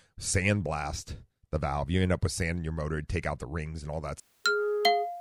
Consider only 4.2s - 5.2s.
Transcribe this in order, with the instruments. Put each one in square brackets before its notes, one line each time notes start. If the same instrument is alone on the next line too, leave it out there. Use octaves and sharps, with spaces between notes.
[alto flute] G#4 [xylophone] F6
[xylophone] F5 G7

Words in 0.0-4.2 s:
sandblast the valve. You end up with sand in your motor, take out the rings and all that